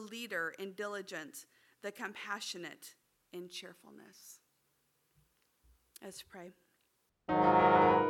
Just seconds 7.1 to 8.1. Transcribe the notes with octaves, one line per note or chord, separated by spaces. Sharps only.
G#2 D#3 F#3 D#4
F4
A#4
B4
A#4
B4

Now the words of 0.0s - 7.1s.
leader in diligence, the compassionate in cheerfulness. Let's pray.